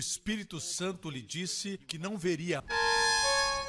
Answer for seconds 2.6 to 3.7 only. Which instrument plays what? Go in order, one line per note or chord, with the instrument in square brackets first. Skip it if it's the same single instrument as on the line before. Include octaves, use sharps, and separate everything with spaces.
[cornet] A#4 [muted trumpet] G#5 [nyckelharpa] A5 C6
[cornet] C#5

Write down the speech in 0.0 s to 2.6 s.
Espírito Santo lhe disse que não veria